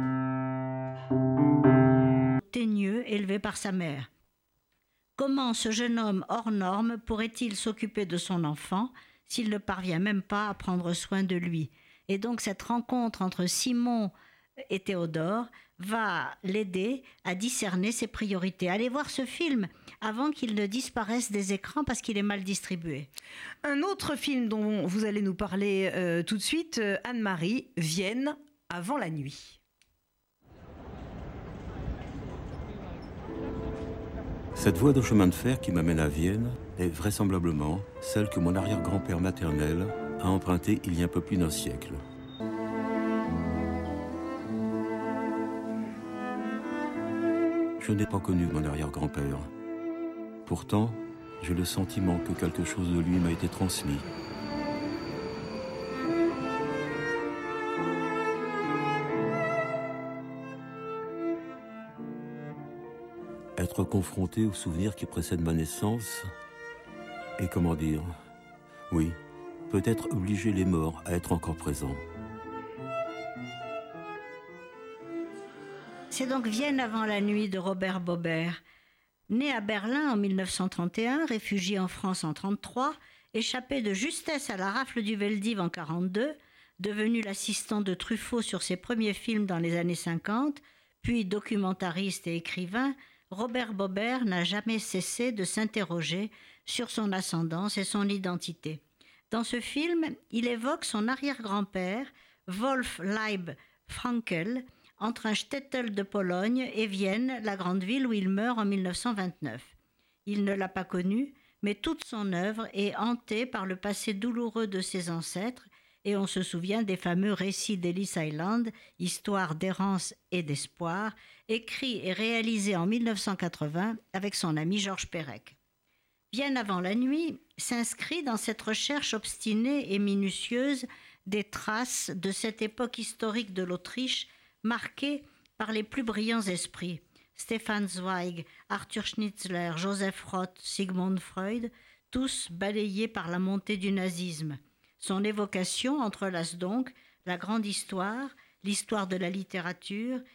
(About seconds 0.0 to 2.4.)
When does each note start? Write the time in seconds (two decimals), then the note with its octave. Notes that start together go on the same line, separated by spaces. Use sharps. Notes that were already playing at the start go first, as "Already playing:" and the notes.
Already playing: C3
1.10 C3
1.37 D3
1.64 C3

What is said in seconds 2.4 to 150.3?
teigneux élevé par sa mère. Comment ce jeune homme hors norme pourrait-il s'occuper de son enfant s'il ne parvient même pas à prendre soin de lui? Et donc cette rencontre entre Simon et Théodore va l'aider à discerner ses priorités. Allez voir ce film avant qu'il ne disparaisse des écrans parce qu'il est mal distribué. Un autre film dont vous allez nous parler euh, tout de suite, euh, Anne-Marie, Vienne avant la nuit. Cette voie de chemin de fer qui m'amène à Vienne est vraisemblablement celle que mon arrière-grand-père maternel a empruntée il y a un peu plus d'un siècle. Je n'ai pas connu mon arrière-grand-père. Pourtant, j'ai le sentiment que quelque chose de lui m'a été transmis. Être confronté aux souvenirs qui précèdent ma naissance et comment dire, oui, peut-être obliger les morts à être encore présents. C'est donc Vienne avant la nuit de Robert Bobert. Né à Berlin en 1931, réfugié en France en 1933, échappé de justesse à la rafle du Veldiv en 1942, devenu l'assistant de Truffaut sur ses premiers films dans les années 50, puis documentariste et écrivain, Robert Bobert n'a jamais cessé de s'interroger sur son ascendance et son identité. Dans ce film, il évoque son arrière-grand-père, Wolf Leib Frankel, entre un shtetl de Pologne et Vienne, la grande ville où il meurt en 1929. Il ne l'a pas connu, mais toute son œuvre est hantée par le passé douloureux de ses ancêtres, et on se souvient des fameux récits d'Ellis Island, Histoire d'errance et d'espoir, écrits et réalisés en 1980 avec son ami Georges Perec. Bien avant la nuit s'inscrit dans cette recherche obstinée et minutieuse des traces de cette époque historique de l'Autriche marquée par les plus brillants esprits. Stefan Zweig, Arthur Schnitzler, Joseph Roth, Sigmund Freud, tous balayés par la montée du nazisme. Son évocation entrelace donc la grande histoire, l'histoire de la littérature